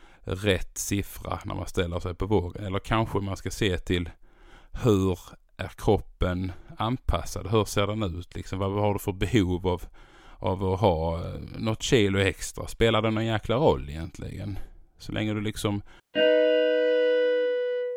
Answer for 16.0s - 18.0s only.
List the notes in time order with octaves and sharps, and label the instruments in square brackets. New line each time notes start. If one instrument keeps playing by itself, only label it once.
[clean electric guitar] D#4 [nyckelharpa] B4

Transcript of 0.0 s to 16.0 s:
rätt siffra när man ställer sig på vågen? Eller kanske man ska se till hur är kroppen anpassad? Hur ser den ut? Liksom, vad har du för behov av, av att ha eh, något kilo extra? Spelar det någon jäkla roll egentligen? Så länge du liksom